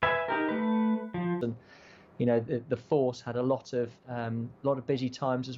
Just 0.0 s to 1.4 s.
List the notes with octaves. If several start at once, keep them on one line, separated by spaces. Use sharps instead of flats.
B4 E5 G#5
D#4 G4 A#4
A3 B4
F3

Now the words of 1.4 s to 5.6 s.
And you know, the, the force had a lot of um, lot of busy times as